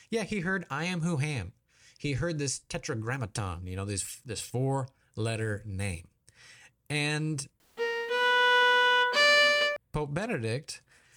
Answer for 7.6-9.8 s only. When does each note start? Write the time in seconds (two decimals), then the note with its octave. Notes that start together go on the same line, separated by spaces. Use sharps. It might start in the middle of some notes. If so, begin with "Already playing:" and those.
7.78 A#4
8.11 B4
9.14 D5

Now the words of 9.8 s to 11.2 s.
Pope Benedict,